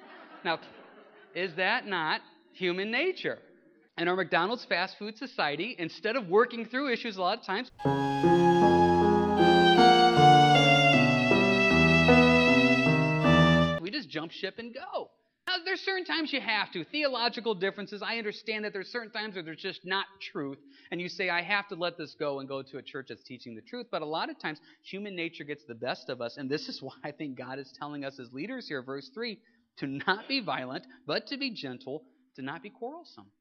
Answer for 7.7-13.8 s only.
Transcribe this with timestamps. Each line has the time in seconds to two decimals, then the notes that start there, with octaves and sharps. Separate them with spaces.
7.85 C#3 G#5
8.23 F3
8.62 F2
9.01 G#3
9.39 F3 G5
9.77 A#3 F#5
10.15 D3 F#5
10.55 C#4 F5
10.93 B2 E5
11.31 G3
11.70 E2
12.08 B3
12.47 C3
12.86 D#3
13.24 E2 D5